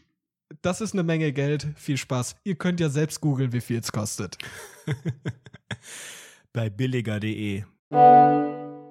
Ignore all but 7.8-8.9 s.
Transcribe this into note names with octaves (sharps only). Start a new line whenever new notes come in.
D3 B3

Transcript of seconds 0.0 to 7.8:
das ist eine Menge Geld, viel Spaß. Ihr könnt ja selbst googeln, wie viel es kostet. Bei billiger.de.